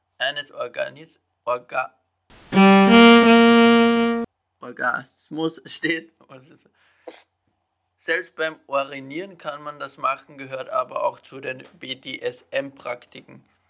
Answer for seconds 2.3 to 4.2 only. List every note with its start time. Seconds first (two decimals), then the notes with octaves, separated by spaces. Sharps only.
2.54 G3
2.90 A#3
3.26 A#3